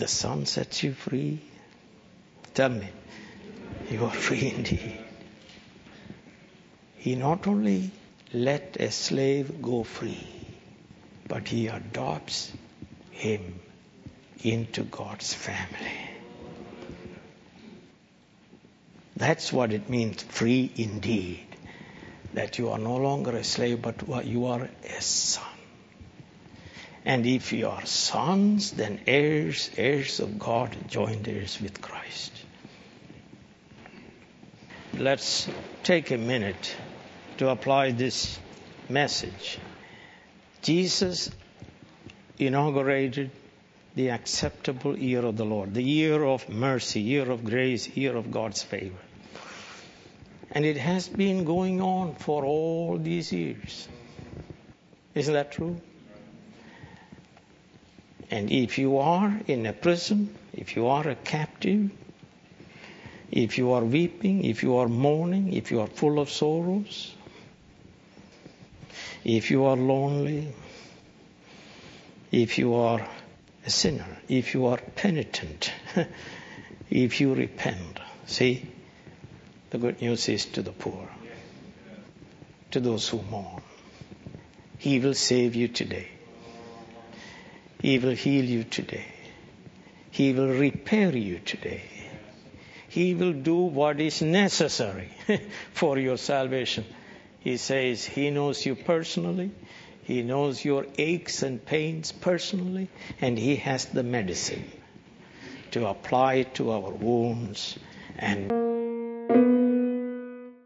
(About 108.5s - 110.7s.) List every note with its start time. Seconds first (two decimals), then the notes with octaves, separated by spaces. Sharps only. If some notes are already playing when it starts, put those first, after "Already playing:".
Already playing: A#3
109.29 A#3
109.34 B3